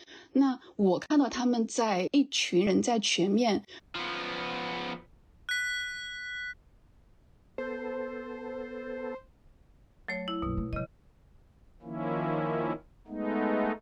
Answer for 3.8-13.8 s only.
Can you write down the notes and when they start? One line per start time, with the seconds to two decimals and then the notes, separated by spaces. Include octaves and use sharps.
3.95 F3 B3
5.49 F#6 B6
7.58 B3 A4 C5
10.08 F#3 A3 C#5
10.28 E4
10.42 A#1 F#2 B2
10.57 A3
10.73 C#3 E3 G3 D#5
11.82 D#3 F3 A#3 C#4 E4
13.07 G#3 A3 B3 D#4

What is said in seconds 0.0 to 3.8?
那我看到他们在一群人在全面